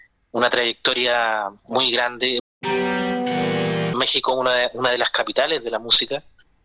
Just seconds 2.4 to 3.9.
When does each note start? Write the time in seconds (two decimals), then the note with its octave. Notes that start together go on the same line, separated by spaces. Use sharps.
2.64 F#3 G3 B3 G4 A#5
3.27 A#2 E3 G3 A#3 F#5